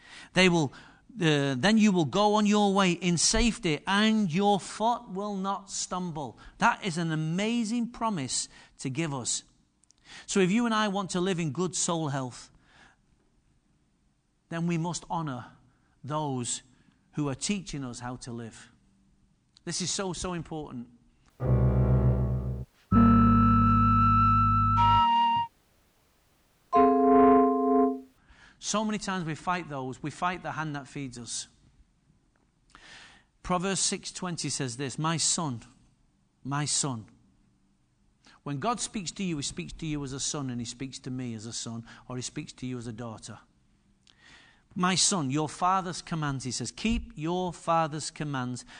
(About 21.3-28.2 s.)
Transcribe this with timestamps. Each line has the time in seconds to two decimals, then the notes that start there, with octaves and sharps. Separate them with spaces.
21.41 C2 B2
22.92 G#1 G3 A#3 E6
24.78 A#5
26.73 C4 G#4 A4 F5 C6